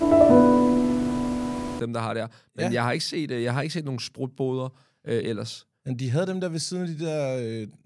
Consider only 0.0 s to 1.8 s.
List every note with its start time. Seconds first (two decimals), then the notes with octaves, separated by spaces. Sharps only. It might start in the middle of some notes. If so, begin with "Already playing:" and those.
Already playing: D4 E4 E5
0.11 E5
0.20 D5
0.29 B3 B4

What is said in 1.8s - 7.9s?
dem der har der. Men Ja. ja. jeg har ikke set, øh, jeg har ikke set nogen sprutboder øh, ellers. Men de havde dem der ved siden af de der, øh,